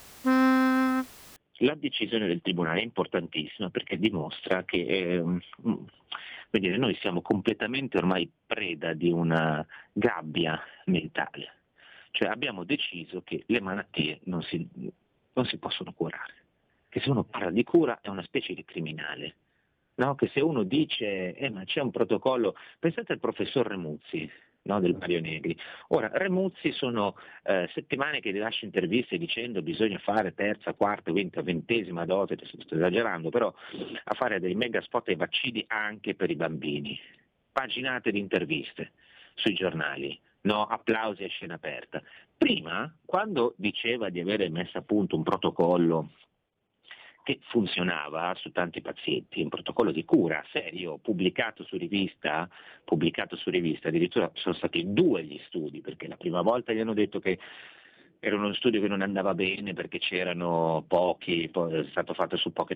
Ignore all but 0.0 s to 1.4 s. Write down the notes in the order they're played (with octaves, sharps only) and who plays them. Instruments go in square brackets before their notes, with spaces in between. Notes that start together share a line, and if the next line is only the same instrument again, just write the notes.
[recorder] C4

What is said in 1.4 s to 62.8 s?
la decisione del Tribunale è importantissima perché dimostra che eh, dire, noi siamo completamente ormai preda di una gabbia mentale, cioè abbiamo deciso che le malattie non si, non si possono curare, che se uno parla di cura è una specie di criminale no? che se uno dice eh, ma c'è un protocollo, pensate al professor Remuzzi, no, del Mario Negri. Ora, Remuzzi sono eh, settimane che rilascia interviste dicendo bisogna fare terza, quarta, quinta, ventesima dose, sto esagerando, però a fare dei mega spot ai vaccini anche per i bambini. Paginate di interviste sui giornali, no, applausi a scena aperta. Prima, quando diceva di avere messo a punto un protocollo che funzionava su tanti pazienti, un protocollo di cura serio, pubblicato su rivista, pubblicato su rivista, addirittura sono stati due gli studi, perché la prima volta gli hanno detto che era uno studio che non andava bene perché c'erano pochi, è stato fatto su poche